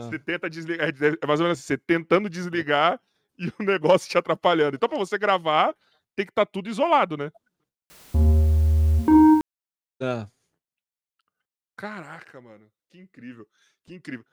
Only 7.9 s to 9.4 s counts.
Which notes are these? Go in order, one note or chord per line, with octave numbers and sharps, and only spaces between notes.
D#2
D#4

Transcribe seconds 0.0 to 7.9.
Você tenta desligar. É, é mais ou menos assim, você tentando desligar e o negócio te atrapalhando. Então, pra você gravar, tem que estar tá tudo isolado, né?